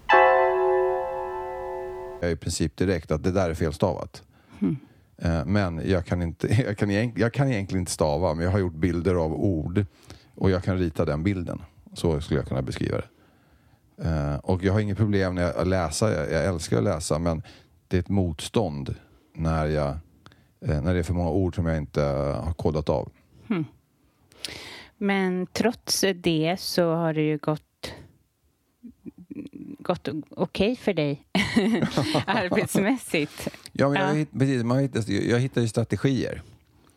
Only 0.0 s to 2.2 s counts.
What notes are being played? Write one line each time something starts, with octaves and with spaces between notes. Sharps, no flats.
F#4 C5 E5 G#5 A5 B5